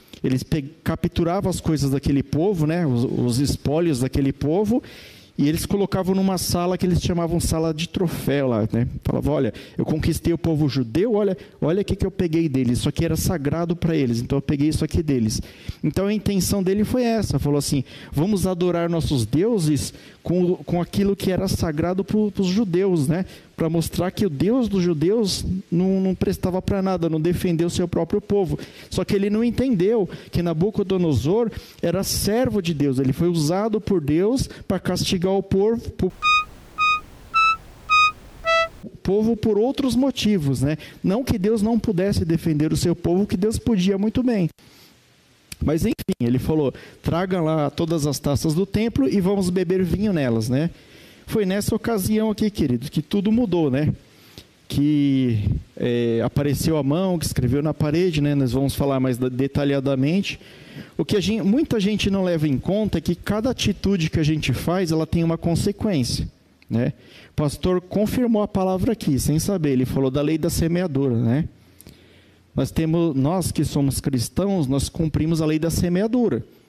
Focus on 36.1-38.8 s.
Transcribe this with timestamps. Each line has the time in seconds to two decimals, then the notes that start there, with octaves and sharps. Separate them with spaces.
36.23 D#6
36.79 D#6
37.35 E6
37.90 D#6
38.46 E5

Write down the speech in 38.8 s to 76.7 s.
povo por outros motivos. Né? Não que Deus não pudesse defender o seu povo, que Deus podia muito bem. Mas enfim, ele falou: traga lá todas as taças do templo e vamos beber vinho nelas, né? Foi nessa ocasião aqui, queridos, que tudo mudou, né? Que é, apareceu a mão, que escreveu na parede, né? nós vamos falar mais detalhadamente. O que gente, muita gente não leva em conta é que cada atitude que a gente faz, ela tem uma consequência. Né? O pastor confirmou a palavra aqui, sem saber, ele falou da lei da semeadura. Né? Nós, temos, nós que somos cristãos, nós cumprimos a lei da semeadura.